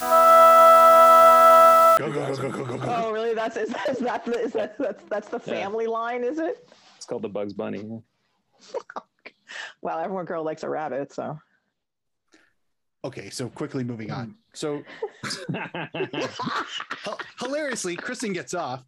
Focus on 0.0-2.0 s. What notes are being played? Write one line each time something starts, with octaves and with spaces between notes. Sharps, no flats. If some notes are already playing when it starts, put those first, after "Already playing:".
Already playing: B3 E4
E5